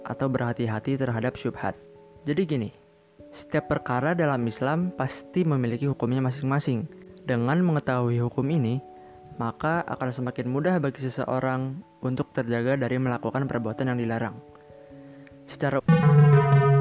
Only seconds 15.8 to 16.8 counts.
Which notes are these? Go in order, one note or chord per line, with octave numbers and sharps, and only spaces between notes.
E3
D3
D3
C#3
C#3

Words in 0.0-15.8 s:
atau berhati-hati terhadap syubhat. Jadi gini, setiap perkara dalam Islam pasti memiliki hukumnya masing-masing. Dengan mengetahui hukum ini, maka akan semakin mudah bagi seseorang untuk terjaga dari melakukan perbuatan yang dilarang. Secara